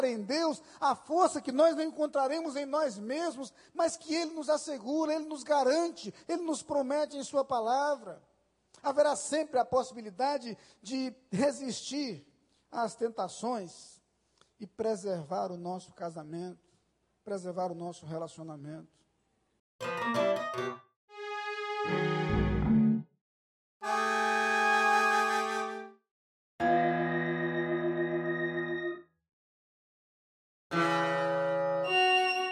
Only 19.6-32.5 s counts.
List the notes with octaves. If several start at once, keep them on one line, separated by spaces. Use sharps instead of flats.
F3 B4 C5
A#3 A#5
G3 D4 E4
D#5
B2 G4
G#4
D#3 F#3
B1 G#2
D3 A3
A3 G4 G#4 G#5
E2 E3 F4 D#5 F5 G#6 A#6
C#3 E3
F#4 F7